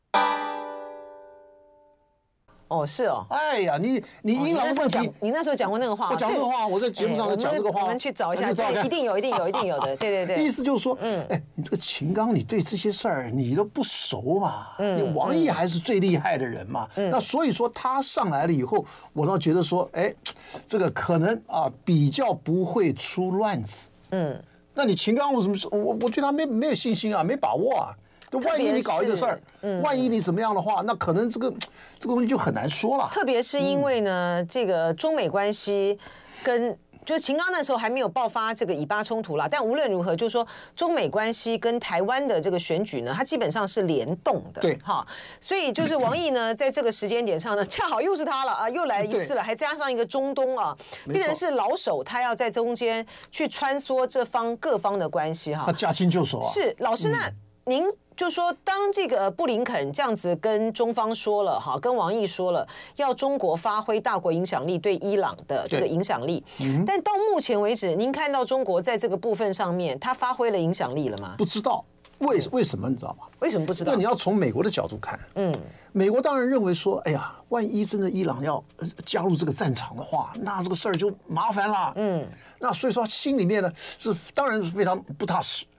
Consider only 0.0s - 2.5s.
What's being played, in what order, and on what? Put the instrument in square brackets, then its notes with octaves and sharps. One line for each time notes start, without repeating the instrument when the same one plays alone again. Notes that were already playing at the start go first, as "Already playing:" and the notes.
[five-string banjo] D4 G4 G#4 B4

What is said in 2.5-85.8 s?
哦，是哦，哎呀，你你伊朗问题，你那时候讲过那个话，我讲这个话，我在节目上讲这个话，我们去找一下，一定有，一定有，一定有的， 对对对。意思就是说，嗯，哎，你这个秦刚，你对这些事儿你都不熟嘛，嗯，你王毅还是最厉害的人嘛，那所以说他上来了以后，我倒觉得说，哎，这个可能啊比较不会出乱子，嗯，那你秦刚为什么说，我我对他没没有信心啊，没把握啊。就万一你搞一个事儿，嗯、万一你怎么样的话，那可能这个这个东西就很难说了。特别是因为呢，嗯、这个中美关系跟就是秦刚那时候还没有爆发这个以巴冲突啦。但无论如何，就是说中美关系跟台湾的这个选举呢，它基本上是联动的。对，哈，所以就是王毅呢，在这个时间点上呢，恰好又是他了啊，又来一次了，还加上一个中东啊，必然是老手，他要在中间去穿梭这方各方的关系哈。他驾轻就熟啊。是老师，那您。就说，当这个布林肯这样子跟中方说了，哈，跟王毅说了，要中国发挥大国影响力对伊朗的这个影响力，嗯、但到目前为止，您看到中国在这个部分上面，它发挥了影响力了吗？不知道，为为什么你知道吗？为什么不知道？那你要从美国的角度看，嗯，美国当然认为说，哎呀，万一真的伊朗要加入这个战场的话，那这个事儿就麻烦了，嗯，那所以说心里面呢是当然是非常不踏实。